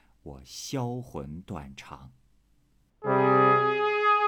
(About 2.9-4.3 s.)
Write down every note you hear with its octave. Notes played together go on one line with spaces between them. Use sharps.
C3 G3 G#4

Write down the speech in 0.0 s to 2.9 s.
我销魂断肠。